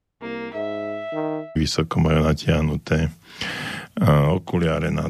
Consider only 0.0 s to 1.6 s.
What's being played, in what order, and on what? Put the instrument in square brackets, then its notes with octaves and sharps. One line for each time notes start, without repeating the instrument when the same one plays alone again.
[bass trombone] C2 [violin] A#3
[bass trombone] G#2 [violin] E5
[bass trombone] D#3